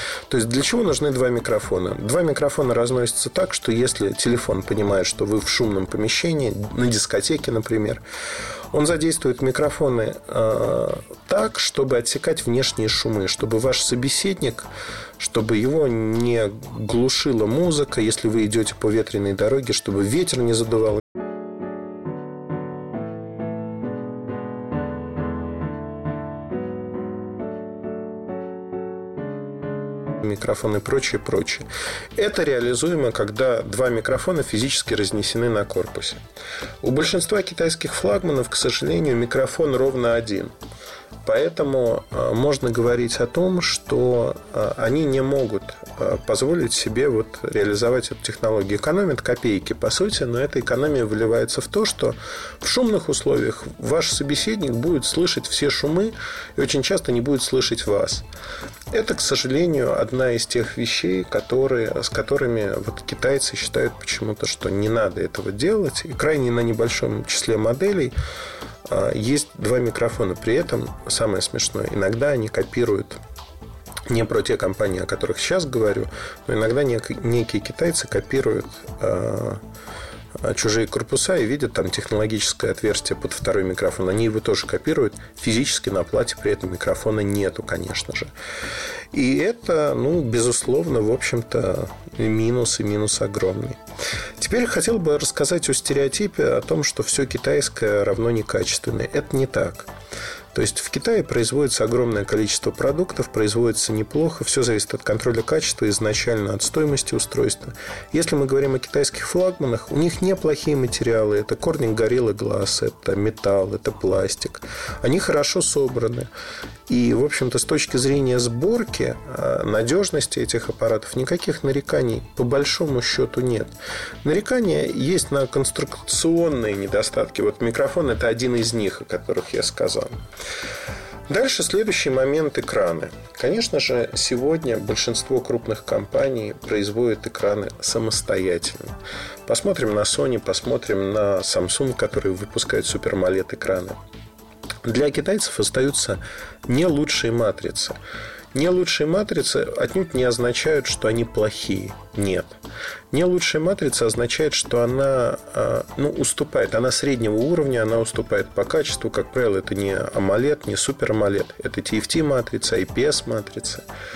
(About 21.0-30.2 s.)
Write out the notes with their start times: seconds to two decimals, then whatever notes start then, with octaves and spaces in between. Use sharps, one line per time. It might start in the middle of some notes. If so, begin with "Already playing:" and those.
21.15 F#3 A3 D4 G#4
21.60 F#3 A3 D4 G#4
22.05 D3 F#3 B3
22.50 D3 F#3 B3
22.93 A2 E3 A3
23.39 A2 E3 A3
23.82 B2 G#3 B3 D4
24.28 B2 G#3 B3 D4
24.71 E2 D3 G#3 B3 D4
25.16 E2 D3 G#3 B3 D4
25.61 D3 A3 E4
26.05 D3 A3 E4
26.50 G#2 F#3 B3
26.94 G#2 F#3 B3
27.39 F#3 A3 D4 A4
27.83 F#3 A3 D4 A4
28.28 F#3 C#4 F#4 A4
28.72 F#3 C#4 F#4 A4
29.17 C#3 G#3 D4
29.62 C#3 G#3 D4
30.06 D3 A3 C#4 E4